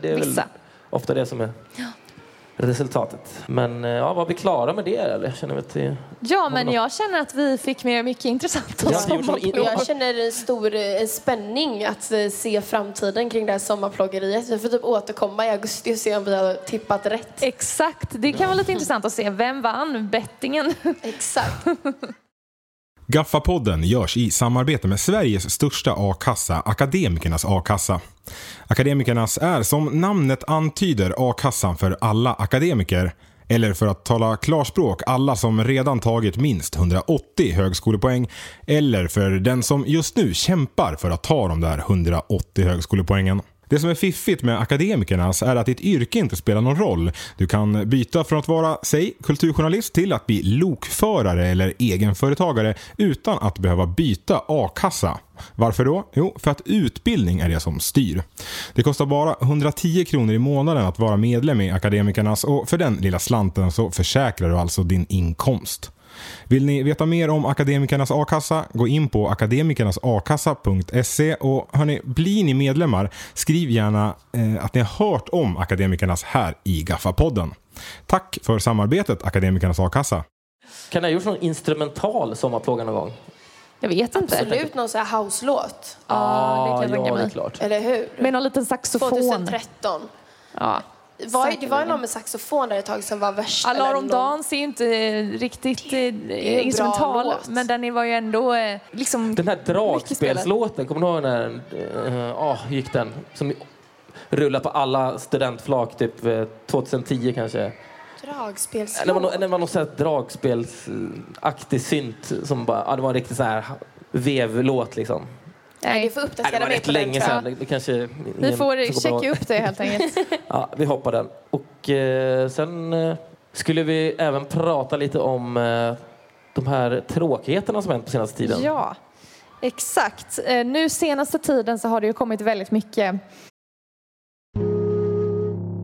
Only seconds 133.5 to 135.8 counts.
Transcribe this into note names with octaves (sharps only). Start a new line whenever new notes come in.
G#2 F3 G#4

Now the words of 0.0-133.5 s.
Det är väl Vissa. ofta det som är resultatet. Men eh, ja, var vi klara med det eller? Känner vi att det... Ja, men jag känner att vi fick med mycket intressant in- sommarplåga. Jag känner en stor eh, spänning att eh, se framtiden kring det här sommarplågeriet. Vi får typ återkomma i augusti och se om vi har tippat rätt. Exakt. Det kan vara lite intressant att se. Vem vann bettingen? Exakt. Gaffapodden görs i samarbete med Sveriges största a-kassa, Akademikernas a-kassa. Akademikernas är som namnet antyder a-kassan för alla akademiker. Eller för att tala klarspråk, alla som redan tagit minst 180 högskolepoäng. Eller för den som just nu kämpar för att ta de där 180 högskolepoängen. Det som är fiffigt med akademikernas är att ditt yrke inte spelar någon roll. Du kan byta från att vara, säg, kulturjournalist till att bli lokförare eller egenföretagare utan att behöva byta a-kassa. Varför då? Jo, för att utbildning är det som styr. Det kostar bara 110 kronor i månaden att vara medlem i Akademikernas och för den lilla slanten så försäkrar du alltså din inkomst. Vill ni veta mer om Akademikernas a-kassa? Gå in på akademikernasakassa.se och hörni, blir ni medlemmar, skriv gärna eh, att ni har hört om Akademikernas här i Gaffa-podden. Tack för samarbetet Akademikernas a-kassa. Kan det ha gjorts någon instrumental sommarplåga någon gång? Jag vet inte. Absolut någon sån här house-låt. Ja, det kan jag tänka ja, mig. klart. Eller hur? Med någon liten saxofon. 2013. Ja. Var, det var någon med saxofon där ett tag som var värst. eller Alla om någon- dans är ju inte riktigt eh, bra instrumental, men den var ju ändå eh, liksom... Den här dragspelslåten, kommer du ihåg när uh, oh, gick den? Som rullar på alla studentflak typ eh, 2010 kanske. Dragspelslåt. Det var någon, det var någon sån här dragspelsaktig synt som bara, ja, det var en riktig sån här vevlåt liksom. Nej, du får uppdatera var mig rätt på den, länge jag. sedan. Det, kanske vi ingen får checka upp det helt enkelt. Ja, vi hoppar den. Och eh, sen eh, skulle vi även prata lite om eh, de här tråkigheterna som hänt på senaste tiden. Ja, exakt. Eh, Nu senaste tiden så har det ju kommit väldigt mycket